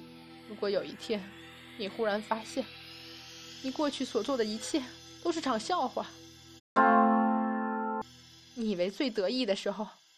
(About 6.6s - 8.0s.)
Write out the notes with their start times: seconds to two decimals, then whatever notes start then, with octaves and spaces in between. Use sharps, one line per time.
6.76 A3 C4 F4